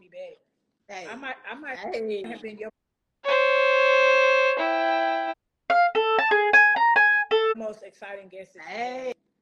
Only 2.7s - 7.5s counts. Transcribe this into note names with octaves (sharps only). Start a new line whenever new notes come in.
C5 C#5
E4 G5
F5
A4
A5
G#4
G#5
A#5
G#5
A4